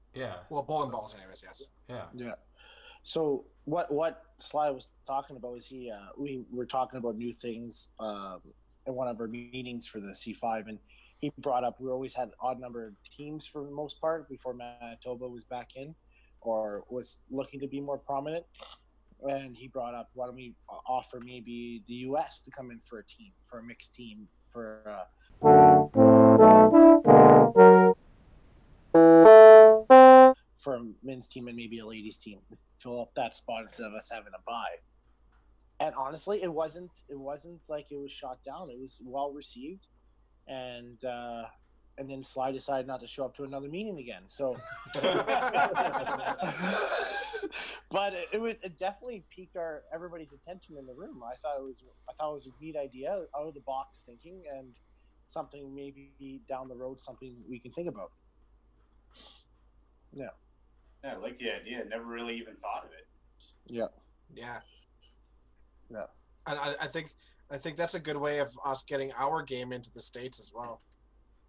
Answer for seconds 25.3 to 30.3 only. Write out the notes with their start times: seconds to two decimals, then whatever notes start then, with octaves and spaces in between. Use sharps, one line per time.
25.43 F#2 D3 A3 F#4 A4
25.96 A2 C4
26.38 B1 A3 A4
26.72 D4 E4
27.06 B2 D3 G#3 A#3
27.57 F#3 A#4
28.95 E3
29.25 A3
29.90 C4